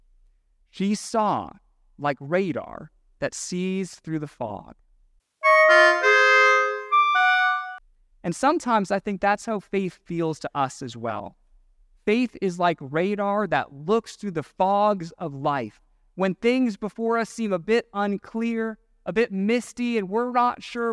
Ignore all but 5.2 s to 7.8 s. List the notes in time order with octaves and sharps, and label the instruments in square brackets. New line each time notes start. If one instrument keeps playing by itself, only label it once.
[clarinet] D#5 [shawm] C#6
[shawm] F4
[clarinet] G#4 [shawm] C5
[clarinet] D6
[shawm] F#5